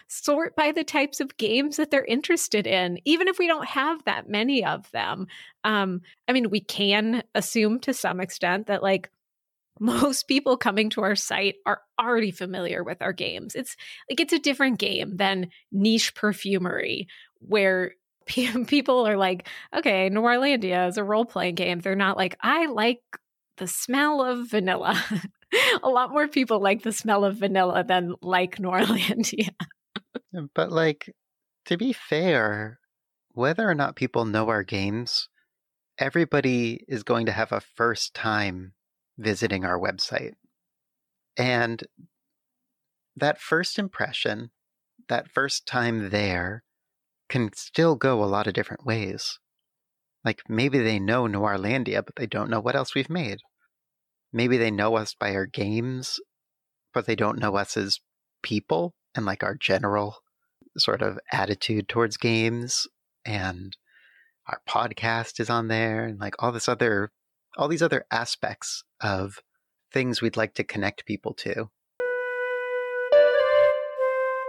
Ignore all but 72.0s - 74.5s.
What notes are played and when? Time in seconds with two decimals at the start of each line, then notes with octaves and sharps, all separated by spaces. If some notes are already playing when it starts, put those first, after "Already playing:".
Already playing: B4
73.12 B4 D5
73.34 C#5
73.40 C5
73.98 C5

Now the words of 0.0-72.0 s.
sort by the types of games that they're interested in, even if we don't have that many of them. Um, I mean, we can assume to some extent that like most people coming to our site are already familiar with our games. It's like it's a different game than niche perfumery where people are like, okay, Noirlandia is a role playing game. They're not like, I like the smell of vanilla. a lot more people like the smell of vanilla than like Noirlandia. Mm, but like to be fair, whether or not people know our games, everybody is going to have a first time visiting our website. And that first impression, that first time there, can still go a lot of different ways. Like maybe they know Noirlandia, but they don't know what else we've made. Maybe they know us by our games, but they don't know us as people and like our general sort of attitude towards games and our podcast is on there and like all this other all these other aspects of things we'd like to connect people to.